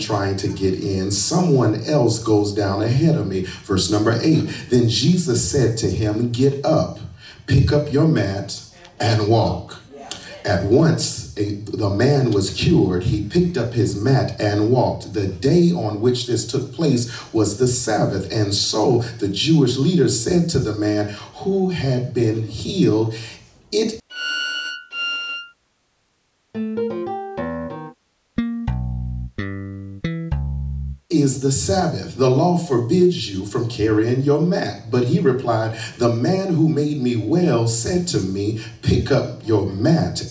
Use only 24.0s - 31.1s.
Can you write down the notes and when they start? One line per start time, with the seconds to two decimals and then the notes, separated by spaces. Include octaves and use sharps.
24.14 F6 F#6
24.94 F6
26.55 A3
26.77 A#4
26.90 F3
27.06 G4
27.37 E2
27.70 D#3
28.38 A#3
28.67 B1
29.38 G2
30.04 E3
30.31 C#2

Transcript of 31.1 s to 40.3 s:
is the Sabbath. The law forbids you from carrying your mat. But he replied, The man who made me well said to me, Pick up your mat